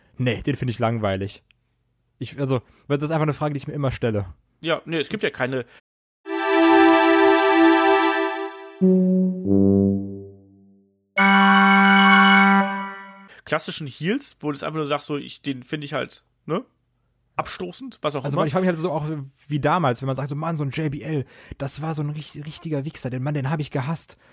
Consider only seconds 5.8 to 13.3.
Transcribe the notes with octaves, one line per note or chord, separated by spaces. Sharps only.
E4 G4 A5
F#3
G2
G3 C#6 F#6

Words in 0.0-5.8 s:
nee, den finde ich langweilig. Ich, also, das ist einfach eine Frage, die ich mir immer stelle. Ja, nee, es gibt ja keine